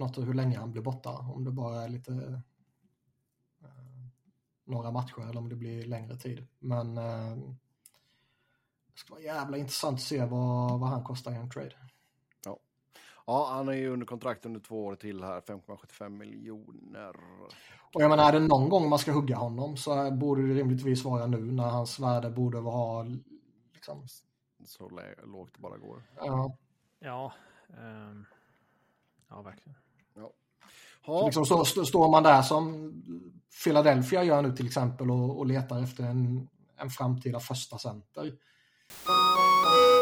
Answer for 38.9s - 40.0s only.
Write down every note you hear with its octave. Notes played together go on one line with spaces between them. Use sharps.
F#3 D#6
F#3 C#6
E3 D#6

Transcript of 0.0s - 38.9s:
något hur länge han blir borta. Om det bara är lite eh, några matcher eller om det blir längre tid. Men eh, det ska vara jävla intressant att se vad, vad han kostar i en trade. Ja, han är ju under kontrakt under två år till här, 5,75 miljoner. Och jag menar, är det någon gång man ska hugga honom så borde det rimligtvis vara nu när hans värde borde vara liksom... Så lågt det bara går. Ja. Ja, um... ja verkligen. Ja. Så liksom så står man där som Philadelphia gör nu till exempel och, och letar efter en, en framtida första center.